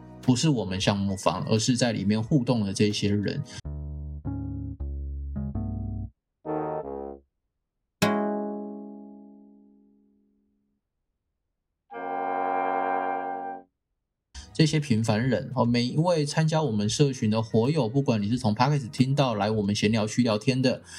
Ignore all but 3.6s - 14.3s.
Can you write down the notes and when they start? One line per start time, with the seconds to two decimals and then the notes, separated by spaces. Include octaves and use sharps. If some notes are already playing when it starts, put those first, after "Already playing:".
3.65 D2
4.25 D2 G#2 C#4
4.80 C#2
5.36 D2 C#3 G#3
5.54 B1 G2 A3 B3
6.45 D#2 D#3 D#4 F#4 A4
6.82 C#2
8.02 G#3 C#4 E4 F#4
11.93 F#2 A#3 G5